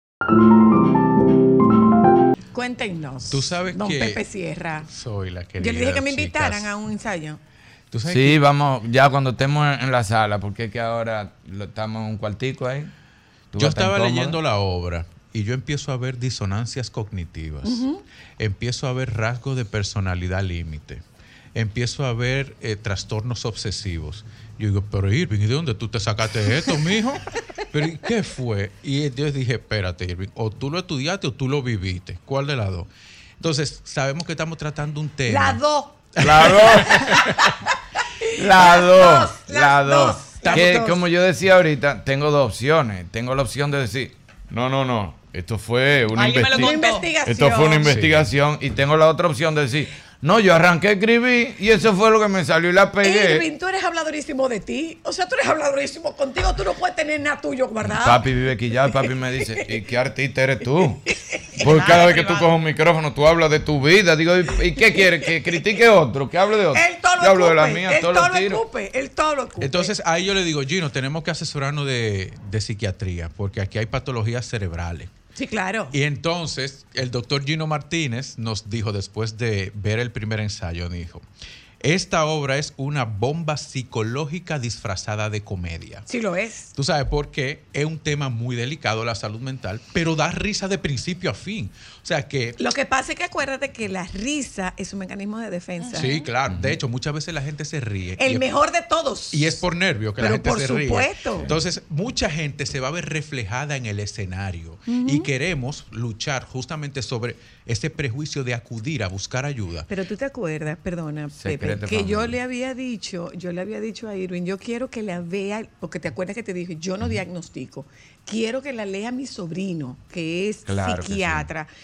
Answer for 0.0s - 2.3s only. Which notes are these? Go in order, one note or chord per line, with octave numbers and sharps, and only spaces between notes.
F6
A2 F3 E6
C6
A#5
C6
C3 E3 G3 D6
A5
C3 E3 G3
A2 G3 C6
E6
C6
F5
C3 F3 G5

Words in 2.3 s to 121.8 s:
Cuéntenos. Tú sabes don que- Pepe Sierra. Soy la que Yo le dije que me invitaran a un ensayo. ¿Tú sabes Sí, que- vamos, ya cuando estemos en, la sala, porque es que ahora lo- estamos en un cuartico ahí. Yo estaba leyendo la obra y yo empiezo a ver disonancias cognitivas. Empiezo a ver rasgos de personalidad límite. Empiezo a ver eh, trastornos obsesivos. Yo digo, pero Irving, ¿y de dónde tú te sacaste esto, mijo? Pero ¿y qué fue? Y yo dije, espérate, Irving, o tú lo estudiaste o tú lo viviste. ¿Cuál de las dos? Entonces, sabemos que estamos tratando un tema. La dos. La dos. La dos. dos, La las dos. Que Las dos. como yo decía ahorita, tengo dos opciones. Tengo la opción de decir, no, no, no. Esto fue una. Investigación. esto fue una investigación. Y tengo la otra opción de decir, no, yo arranqué a escribir y eso fue lo que me salió y la pegué. Irving, tú eres habladorísimo de ti. O sea, tú eres habladorísimo contigo. Tú no puedes tener nada tuyo guardado. Papi vive aquí ya, papi me dice, ¿y qué artista eres tú? Porque cada vez que tú coges un micrófono, tú hablas de tu vida. Digo, ¿y, qué quieres? ¿Que critique otro? ¿Que hable de otro? Él todo lo yo hablo de la mía, él todo lo tiro. escupe. Él todo lo escupe. Entonces ahí yo le digo, Gino, tenemos que asesorarnos de, de psiquiatría, porque aquí hay patologías cerebrales. Sí, claro. Y entonces el doctor Gino Martínez nos dijo después de ver el primer ensayo, dijo, esta obra es una bomba psicológica disfrazada de comedia. Sí lo es. Tú sabes por qué es un tema muy delicado la salud mental, pero da risa de principio a fin. O sea que Lo que pasa es que acuérdate que la risa es un mecanismo de defensa. sí, claro. De hecho, muchas veces la gente se ríe. El es- mejor de todos. Y es por nervio que la gente por se ríe. supuesto. Entonces, mucha gente se va a ver reflejada en el escenario. Y queremos luchar justamente sobre ese prejuicio de acudir a buscar ayuda. Pero tú te acuerdas, perdona, Pepe, que yo le había dicho, yo le había dicho a Irwin, yo quiero que la vea, porque te acuerdas que te dije, yo no diagnostico, quiero que la lea mi sobrino, que es Claro que sí. psiquiatra.